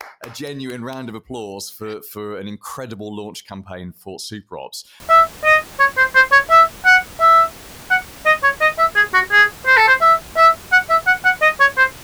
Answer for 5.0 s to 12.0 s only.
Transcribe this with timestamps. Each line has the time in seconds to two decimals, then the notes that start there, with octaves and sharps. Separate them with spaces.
5.09 E5
5.44 D#5
5.79 C#5
5.97 C5
6.15 C5
6.32 C#5
6.50 E5
6.85 F#5
7.20 E5
7.91 F#5
8.26 D#5
8.43 C#5
8.61 D#5
8.78 E5
8.95 G#4
9.14 F#4
9.32 G#4
9.66 C5
9.77 A4
9.88 C5
10.01 E5
10.37 E5
10.72 F#5
10.90 E5
11.07 F#5
11.25 F#5
11.42 D#5
11.60 C#5
11.77 C5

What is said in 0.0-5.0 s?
a genuine round of applause for, for for an incredible launch campaign for SuperOps.